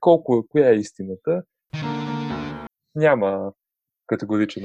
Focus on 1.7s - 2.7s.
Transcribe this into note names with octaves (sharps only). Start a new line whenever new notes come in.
D#3
D3 A#3
A#3
D2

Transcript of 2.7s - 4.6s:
няма категоричен